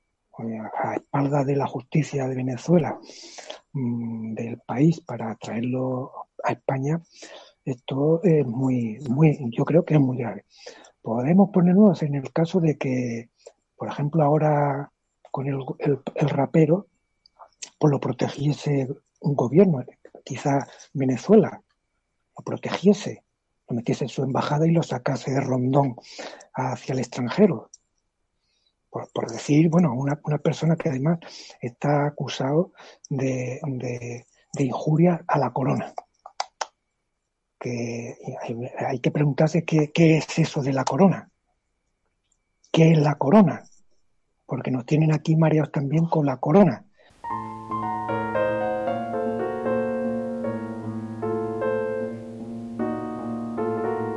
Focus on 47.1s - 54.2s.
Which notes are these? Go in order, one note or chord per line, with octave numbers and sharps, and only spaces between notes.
A#5
A2 A5 C6
A2 C6
F#5 A#5
A2 A#4 C#5
C5 D#5
A2
D#5 F#5
A#2 C#5 F5
A4 C5
A#2
F#4 A#4
A#2 A4 C5
A#2
A2 A#4 C#5
A2
A2 F4 A4
A2 A4 C5
A#2
A#2
A#2 D#4 F#4
A#2
A2 F4 A4
A4
F#4 A#4
A2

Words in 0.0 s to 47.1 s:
a espalda de la justicia de Venezuela mm, del país para traerlo a España, esto es muy, muy, yo creo que es muy grave. Podemos ponernos en el caso de que, por ejemplo, ahora con el, el rapero, pues lo protegiese un gobierno quizá Venezuela lo protegiese, lo metiese en su embajada y lo sacase de rondón hacia el extranjero. Por, decir, bueno, una, una, persona que además está acusado de, injuria a la corona. Que hay, que preguntarse qué, qué es eso de la corona. ¿Qué es la corona? Porque nos tienen aquí mareados también con la corona.